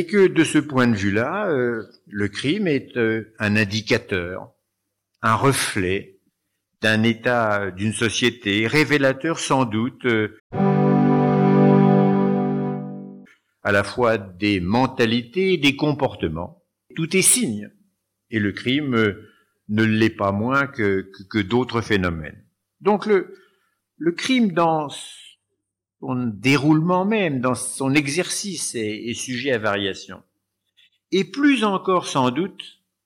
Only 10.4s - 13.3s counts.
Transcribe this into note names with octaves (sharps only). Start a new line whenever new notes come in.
D3 G3 B3